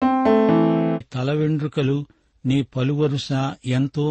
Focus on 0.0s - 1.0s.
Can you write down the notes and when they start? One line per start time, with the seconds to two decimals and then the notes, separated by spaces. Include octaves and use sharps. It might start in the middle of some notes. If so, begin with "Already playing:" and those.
0.02 C4
0.25 A3
0.49 E3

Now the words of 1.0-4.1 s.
తల వెండ్రుకలు నీ పలువరుస ఎంతో